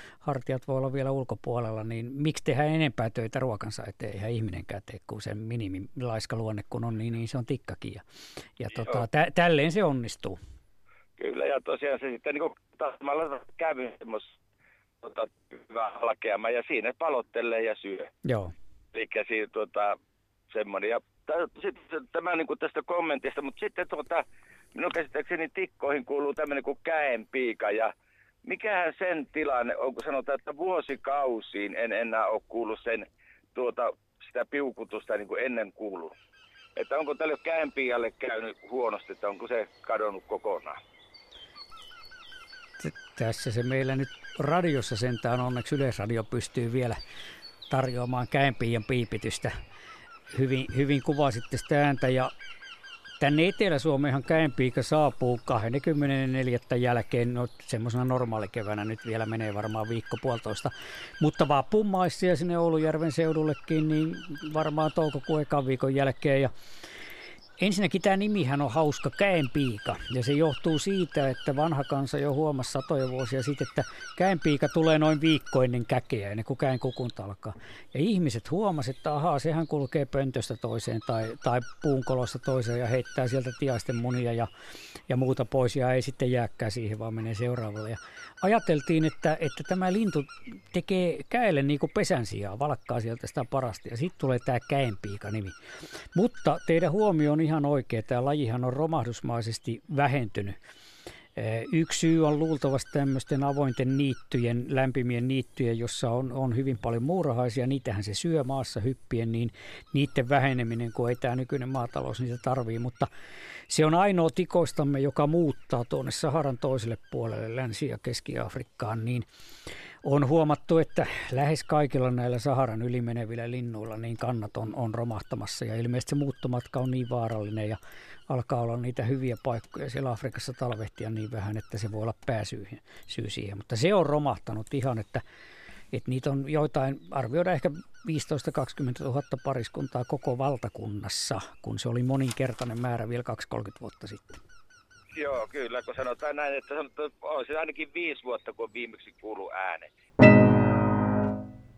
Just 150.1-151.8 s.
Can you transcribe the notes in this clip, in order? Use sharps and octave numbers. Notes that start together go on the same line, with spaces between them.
G#1 G#2 B2 D#5 B6 E7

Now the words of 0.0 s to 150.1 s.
hartiat voi olla vielä ulkopuolella, niin miksi tehdään enempää töitä ruokansa eteen, eihän ihminenkään tee, kun sen minimilaiska luonne kun on, niin, niin se on tikkakin. Ja, ja tota, tä, tälleen se onnistuu. Kyllä, ja tosiaan se sitten niin kuin taas käy semmoista tota, hyvä halkeama ja siinä palottelee ja syö. Joo. Eli siinä tuota, semmoinen. Ja sitten tämä niin kuin tästä kommentista, mutta sitten tuota, minun käsittääkseni tikkoihin kuuluu tämmöinen kuin käenpiika ja mikähän sen tilanne on, kun sanotaan, että vuosikausiin en enää ole kuullut sen tuota, sitä piukutusta niin kuin ennen kuullut. Että onko tälle käenpiialle käynyt huonosti, että onko se kadonnut kokonaan? Tässä se meillä nyt radiossa sentään onneksi Yleisradio pystyy vielä tarjoamaan käenpiian piipitystä. Hyvin, hyvin kuvasitte sitä ääntä ja tänne Etelä-Suomeenhan käenpiika saapuu 24. jälkeen, no semmoisena normaalikeväänä nyt vielä menee varmaan viikko puolitoista, mutta vappumaissia sinne Oulujärven seudullekin, niin varmaan toukokuun ekan viikon jälkeen ja Ensinnäkin tämä nimihän on hauska käenpiika ja se johtuu siitä, että vanha kansa jo huomasi satoja vuosia sitten, että käenpiika tulee noin viikko ennen käkeä, ennen kuin käen kukunta alkaa. Ja ihmiset huomasivat, että ahaa, sehän kulkee pöntöstä toiseen tai, tai puunkolosta toiseen ja heittää sieltä tiaisten munia ja, ja muuta pois ja ei sitten jääkään siihen, vaan menee seuraavalle. Ja ajateltiin, että, että tämä lintu tekee käelle niin kuin pesän sijaan, valkkaa sieltä sitä parasta ja sitten tulee tämä käenpiika nimi. Mutta teidän huomio on ihan oikea. Tämä lajihan on romahdusmaisesti vähentynyt. Yksi syy on luultavasti tämmöisten avointen niittyjen, lämpimien niittyjen, jossa on, on hyvin paljon muurahaisia. Niitähän se syö maassa hyppien, niin niiden väheneminen, kun ei tämä nykyinen maatalous niitä tarvii. Mutta se on ainoa tikoistamme, joka muuttaa tuonne Saharan toiselle puolelle, Länsi- ja Keski-Afrikkaan, niin on huomattu, että lähes kaikilla näillä Saharan ylimenevillä linnuilla niin kannat on, on romahtamassa ja ilmeisesti se muuttomatka on niin vaarallinen ja alkaa olla niitä hyviä paikkoja siellä Afrikassa talvehtia niin vähän, että se voi olla pääsyy syy siihen. Mutta se on romahtanut ihan, että, että niitä on joitain, arvioida ehkä 15-20 000 pariskuntaa koko valtakunnassa, kun se oli moninkertainen määrä vielä 2-30 vuotta sitten. Joo, kyllä, kun sanotaan näin, että on se ainakin viisi vuotta, kun viimeksi kuuluu ääne.